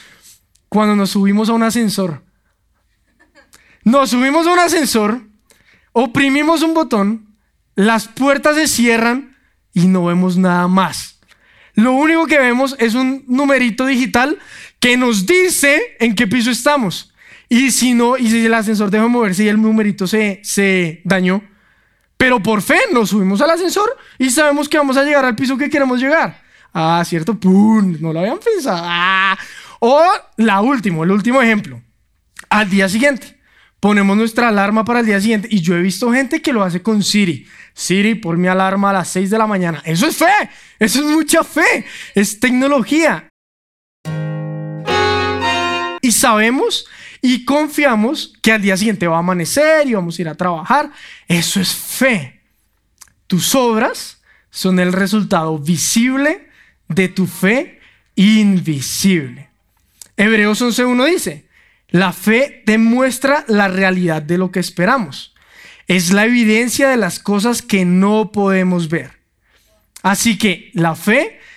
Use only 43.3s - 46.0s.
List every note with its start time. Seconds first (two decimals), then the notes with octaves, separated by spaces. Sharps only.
44.05 G#2 D#3
44.87 F#2 C4 F#4 G#4
45.41 F4 C5 A#5